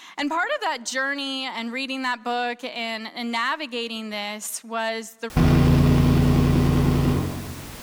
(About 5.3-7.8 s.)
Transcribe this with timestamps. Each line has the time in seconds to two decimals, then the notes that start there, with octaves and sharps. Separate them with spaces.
5.37 F#1 E2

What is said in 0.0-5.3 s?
And part of that journey and reading that book and, and navigating this was the